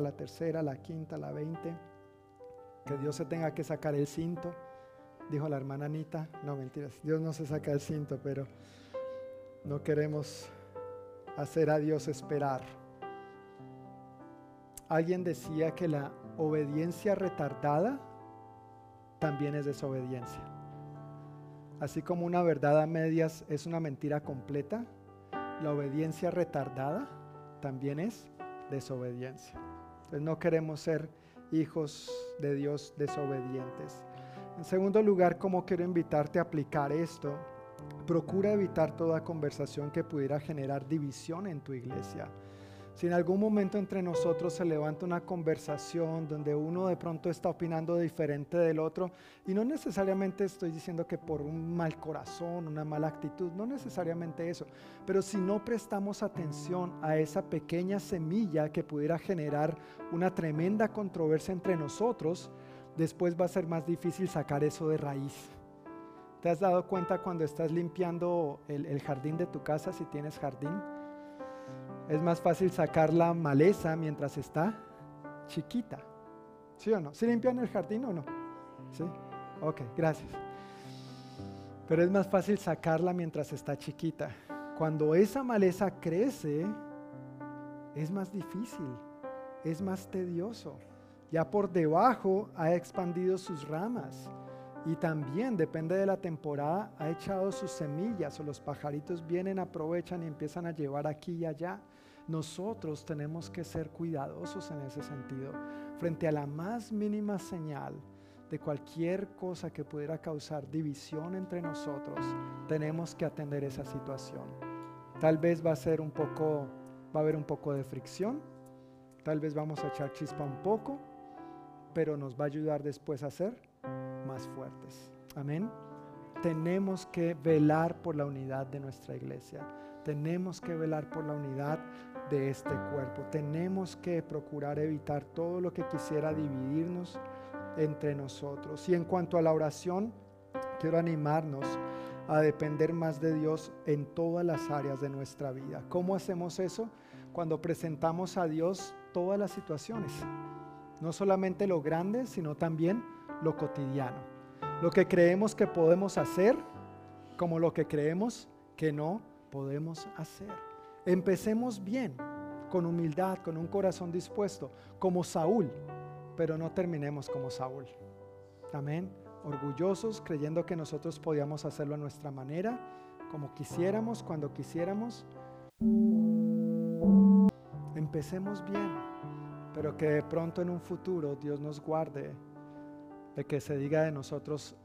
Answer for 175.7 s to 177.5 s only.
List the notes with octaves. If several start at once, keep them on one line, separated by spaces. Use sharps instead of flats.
G3 A3
E3
G3 A3